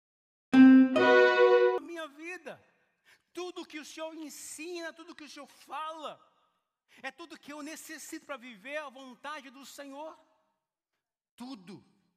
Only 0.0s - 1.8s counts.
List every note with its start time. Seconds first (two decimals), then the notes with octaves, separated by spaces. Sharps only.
0.54 C4
0.96 F#4 B4 D#5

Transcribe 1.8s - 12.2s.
a minha vida. Tudo que o Senhor ensina, tudo que o Senhor fala, é tudo que eu necessito para viver a vontade do Senhor. Tudo